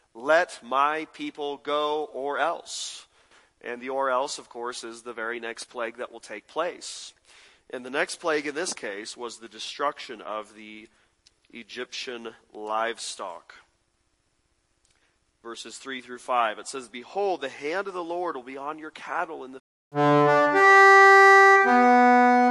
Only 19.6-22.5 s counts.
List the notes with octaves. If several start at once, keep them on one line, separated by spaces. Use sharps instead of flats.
D3
D4
G4
B3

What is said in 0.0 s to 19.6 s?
let my people go or else. And the or else, of course, is the very next plague that will take place. And the next plague in this case was the destruction of the Egyptian livestock. Verses 3 through 5. It says, Behold, the hand of the Lord will be on your cattle in the